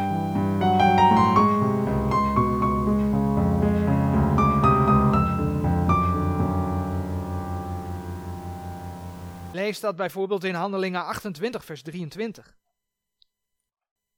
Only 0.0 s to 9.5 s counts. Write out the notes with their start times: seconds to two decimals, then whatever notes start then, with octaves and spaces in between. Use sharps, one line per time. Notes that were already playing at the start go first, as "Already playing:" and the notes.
Already playing: G2 G5
0.10 E3
0.35 G2
0.60 F#3 F#5
0.80 G5
0.86 F#3
0.98 A#5
1.11 A2
1.17 C6
1.36 G#3 C#6
1.61 C3
1.87 C#2
2.11 C#2 C6
2.36 B2 C#6
2.61 C#2 C#6
2.87 G#3
3.13 C#3
3.37 F2
3.62 G#3
3.87 C#3
4.13 D2
4.38 G#3 D6
4.63 C3 D#6
4.88 C#2 D#6
5.13 F2 E6
5.38 D3
5.64 F2
5.88 F#2 D6
6.14 D3
6.40 F#2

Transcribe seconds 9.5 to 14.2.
leest dat bijvoorbeeld in Handelingen 28, vers 23.